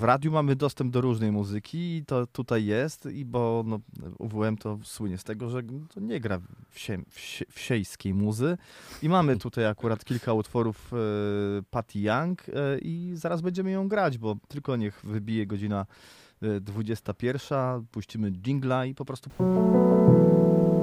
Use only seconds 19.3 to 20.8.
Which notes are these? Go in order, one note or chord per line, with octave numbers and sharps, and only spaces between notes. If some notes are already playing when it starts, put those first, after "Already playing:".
F#3
A3
B3
A3
E3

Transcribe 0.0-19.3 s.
radiu mamy dostęp do różnej muzyki i to tutaj jest, i bo no, UWM to słynie z tego, że to nie gra wsie, wsie, wsiejskiej muzy i mamy tutaj akurat kilka utworów e, Patty Young e, i zaraz będziemy ją grać, bo tylko niech wybije godzina 21, puścimy jingla i po prostu